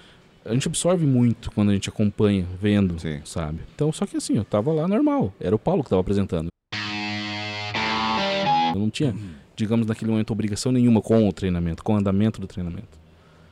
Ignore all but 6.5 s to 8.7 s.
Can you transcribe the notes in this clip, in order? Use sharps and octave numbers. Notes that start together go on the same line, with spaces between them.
G#2
D#2 A2
G3
E2 G#5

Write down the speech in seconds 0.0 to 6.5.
A gente absorve muito quando a gente acompanha, vendo, Sim. sabe? Então, só que assim, eu tava lá normal, era o Paulo que tava apresentando.